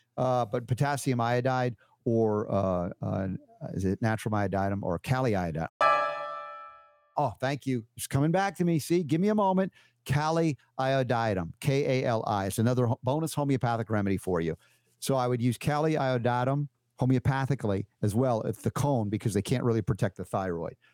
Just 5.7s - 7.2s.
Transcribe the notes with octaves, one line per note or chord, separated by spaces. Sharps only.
D5 E5 G#5